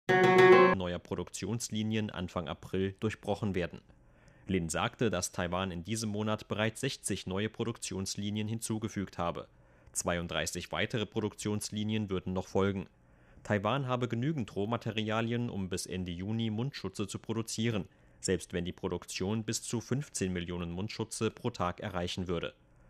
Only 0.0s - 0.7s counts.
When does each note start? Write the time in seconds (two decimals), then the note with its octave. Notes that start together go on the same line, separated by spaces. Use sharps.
0.09 F#3
0.24 F#3
0.38 F#3
0.52 C4